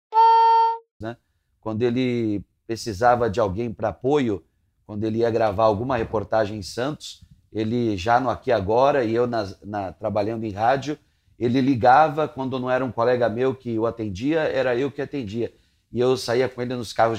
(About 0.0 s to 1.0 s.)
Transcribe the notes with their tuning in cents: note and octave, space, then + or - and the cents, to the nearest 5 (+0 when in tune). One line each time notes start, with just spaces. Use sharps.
A#4 -40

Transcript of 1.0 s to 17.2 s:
né? Quando ele precisava de alguém para apoio, quando ele ia gravar alguma reportagem em Santos, ele já no Aqui Agora e eu na, na, trabalhando em rádio, ele ligava quando não era um colega meu que o atendia, era eu que atendia. E eu saía com ele nos carros